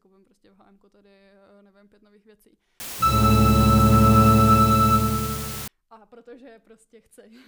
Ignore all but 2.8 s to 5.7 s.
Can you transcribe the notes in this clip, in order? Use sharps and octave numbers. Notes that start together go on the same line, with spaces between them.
C#2 A2 E6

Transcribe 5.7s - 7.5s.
A protože prostě chci,